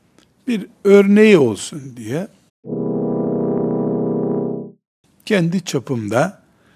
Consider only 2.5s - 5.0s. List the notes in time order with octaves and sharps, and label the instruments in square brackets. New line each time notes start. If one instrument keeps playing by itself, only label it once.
[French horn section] C3 E3 G3 A#3 B3 G#4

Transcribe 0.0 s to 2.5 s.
bir örneği olsun diye